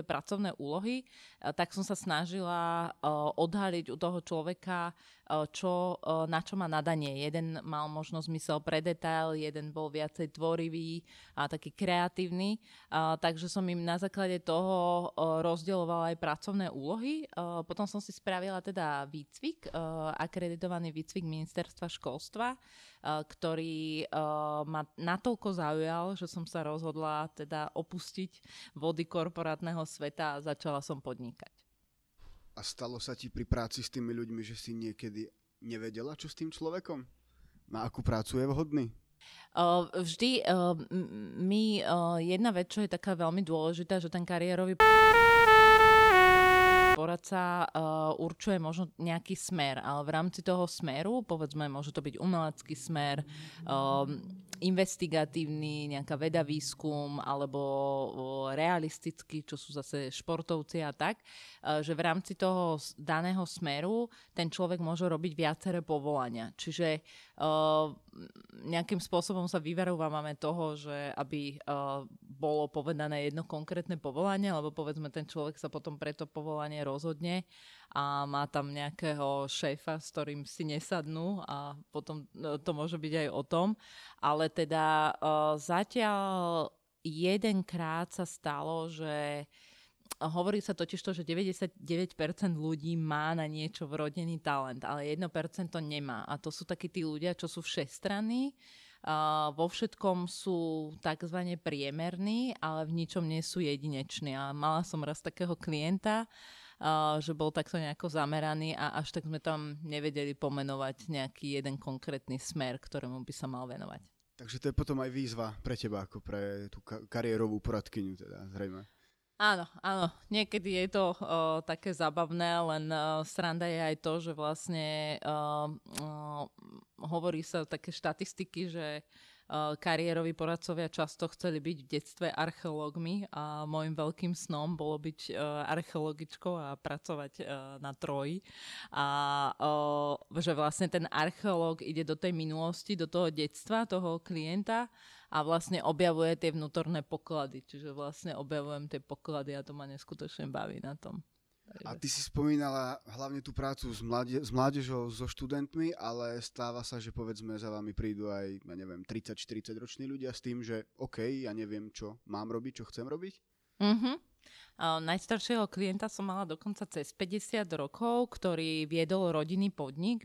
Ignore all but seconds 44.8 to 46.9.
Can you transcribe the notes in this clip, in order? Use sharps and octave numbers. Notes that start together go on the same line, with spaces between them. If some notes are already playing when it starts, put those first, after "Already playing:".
Already playing: A4
A#4
A4
A4
F#4